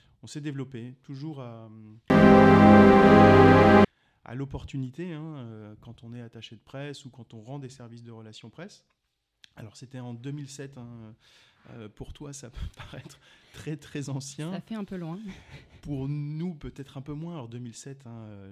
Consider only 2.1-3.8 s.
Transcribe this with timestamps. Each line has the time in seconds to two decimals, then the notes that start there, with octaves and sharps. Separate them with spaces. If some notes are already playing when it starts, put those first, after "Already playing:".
Already playing: G2 E3 G#3 C4 G4
3.01 G#4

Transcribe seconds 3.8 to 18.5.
à l'opportunité, hein, euh, quand on est attaché de presse ou quand on rend des services de relations presse. Alors c'était en 2007. Hein, euh, pour toi, ça peut paraître très très ancien. Ça fait un peu loin. Pour nous, peut-être un peu moins. Alors 2007, hein,